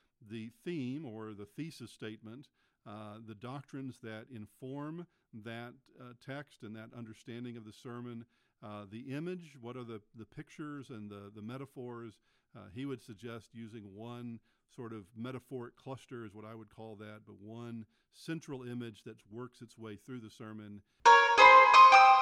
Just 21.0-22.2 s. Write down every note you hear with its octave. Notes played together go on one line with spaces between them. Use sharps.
A#4 C#5
G#4 C5 B5 C6
C6 C#6 D#6
G5 D#6 E6